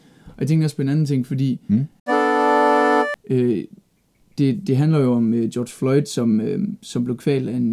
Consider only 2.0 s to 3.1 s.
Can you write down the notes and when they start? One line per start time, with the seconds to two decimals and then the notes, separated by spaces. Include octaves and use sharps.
2.08 B3 D4 A4 D5